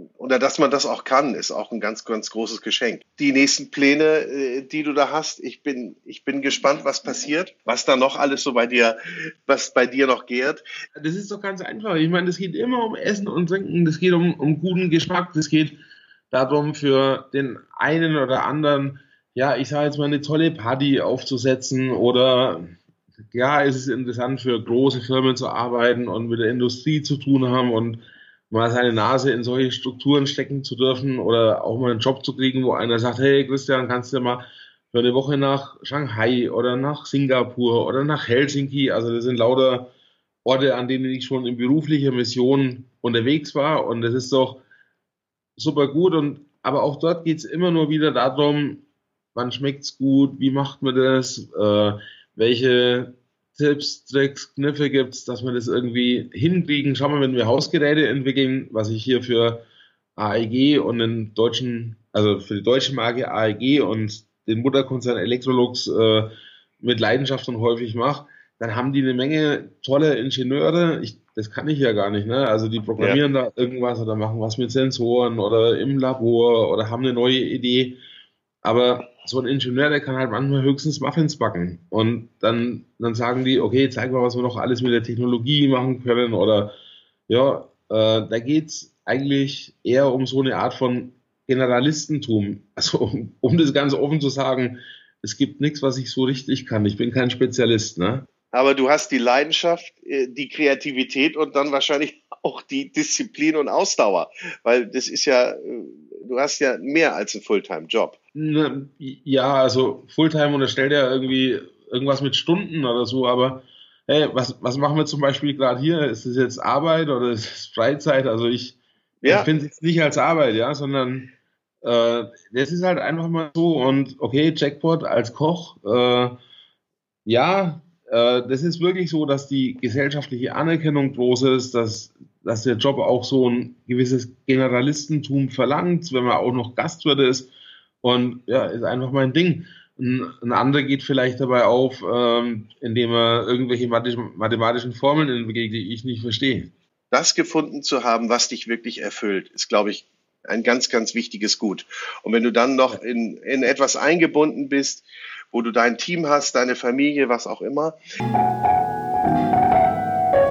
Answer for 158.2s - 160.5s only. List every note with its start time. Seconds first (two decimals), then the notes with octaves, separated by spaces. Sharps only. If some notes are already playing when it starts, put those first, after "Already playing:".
Already playing: B2 F#3 A3 G#5
158.34 F#5 G#5
158.63 F#5 G#5
159.14 G#5
159.23 G#2 D#3 F#3 B3 F5 G5
159.53 F#5
159.63 G5
159.71 E5 F#5
160.33 C#5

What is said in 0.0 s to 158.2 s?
oder dass man das auch kann, ist auch ein ganz, ganz großes Geschenk. Die nächsten Pläne, äh, die du da hast, ich bin, ich bin gespannt, was passiert, was da noch alles so bei dir, was bei dir noch gärt. Das ist doch ganz einfach. Ich meine, es geht immer um Essen und Trinken, das geht um, um guten Geschmack, das geht darum, für den einen oder anderen, ja, ich sage jetzt mal, eine tolle Party aufzusetzen oder ja, es ist interessant für große Firmen zu arbeiten und mit der Industrie zu tun haben und mal seine Nase in solche Strukturen stecken zu dürfen oder auch mal einen Job zu kriegen, wo einer sagt, hey Christian, kannst du mal für eine Woche nach Shanghai oder nach Singapur oder nach Helsinki, also das sind lauter Orte, an denen ich schon in beruflicher Mission unterwegs war. Und das ist doch super gut. Und aber auch dort geht es immer nur wieder darum, wann schmeckt's gut, wie macht man das, äh, welche Tipps, Tricks, Kniffe gibt's, dass wir das irgendwie hinkriegen. Schauen wir, wenn wir Hausgeräte entwickeln, was ich hier für AEG und den deutschen, also für die deutsche Marke AEG und den Mutterkonzern Electrolux äh, mit Leidenschaft und häufig mache, dann haben die eine Menge tolle Ingenieure. Ich, das kann ich ja gar nicht. Ne? Also die programmieren ja. da irgendwas oder machen was mit Sensoren oder im Labor oder haben eine neue Idee. Aber so ein Ingenieur, der kann halt manchmal höchstens Muffins backen. Und dann, dann sagen die, okay, zeig mal, was wir noch alles mit der Technologie machen können. Oder ja, äh, da geht's eigentlich eher um so eine Art von Generalistentum. Also um, um das ganz offen zu sagen, es gibt nichts, was ich so richtig kann. Ich bin kein Spezialist, ne? Aber du hast die Leidenschaft, äh, die Kreativität und dann wahrscheinlich auch die Disziplin und Ausdauer. Weil das ist ja, äh, du hast ja mehr als einen Fulltime-Job. Ne, ja, also Fulltime unterstellt ja irgendwie irgendwas mit Stunden oder so, aber hey, was, was machen wir zum Beispiel gerade hier? Ist es jetzt Arbeit oder ist es Freizeit? Also ich ja. finde es nicht als Arbeit, ja, sondern äh, das ist halt einfach mal so und okay, Jackpot als Koch, äh, ja, äh, das ist wirklich so, dass die gesellschaftliche Anerkennung groß ist, dass, dass der Job auch so ein gewisses Generalistentum verlangt, wenn man auch noch Gastwirt ist. Und ja, ist einfach mein Ding. Ein, ein anderer geht vielleicht dabei auf, ähm, indem er irgendwelche mathematischen Formeln entwickelt, die ich nicht verstehe. Das gefunden zu haben, was dich wirklich erfüllt, ist, glaube ich, ein ganz, ganz wichtiges Gut. Und wenn du dann noch in, in etwas eingebunden bist, wo du dein Team hast, deine Familie, was auch immer,